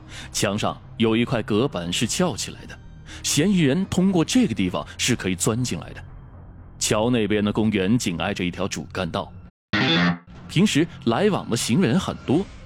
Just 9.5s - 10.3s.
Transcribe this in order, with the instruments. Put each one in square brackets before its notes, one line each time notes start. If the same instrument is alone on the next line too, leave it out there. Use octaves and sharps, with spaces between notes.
[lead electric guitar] G#2
C3
E3
F2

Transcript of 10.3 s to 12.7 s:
平时来往的行人很多，